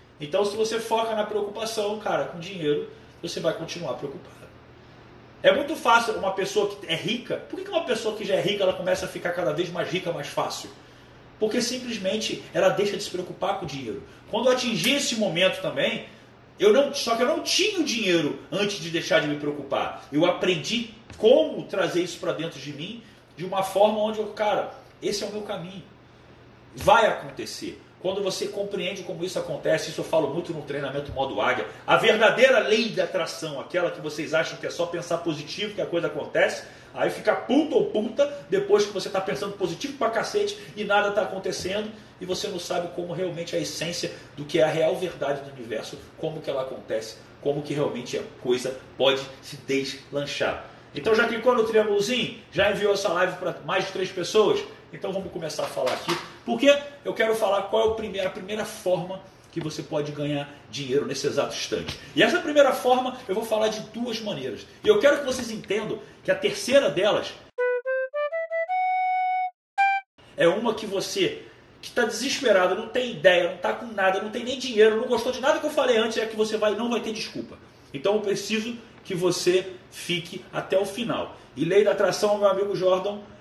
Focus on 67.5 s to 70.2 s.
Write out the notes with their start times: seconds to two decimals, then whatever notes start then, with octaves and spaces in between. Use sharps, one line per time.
67.58 B4
67.85 C5
68.13 D5
68.31 E5
68.50 E5
68.68 F#5
69.78 G5